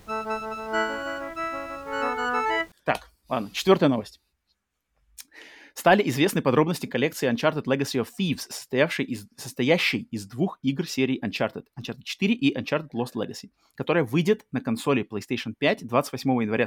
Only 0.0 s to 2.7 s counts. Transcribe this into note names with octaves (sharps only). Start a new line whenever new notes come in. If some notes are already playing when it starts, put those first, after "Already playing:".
A3 E6
A3
E6
A3
A3 E6
E4 F#6
C#4
E4
E4
E4 E6
C#4
C#4
A4
F#6
B3 E6
B3 F#6
A4 E6
A5
E4 B5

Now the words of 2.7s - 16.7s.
Так, ладно. Четвертая новость стали известны подробности коллекции Uncharted Legacy of Thieves, состоявшей из, состоящей из двух игр серии Uncharted, Uncharted 4 и Uncharted Lost Legacy, которая выйдет на консоли PlayStation 5 28 января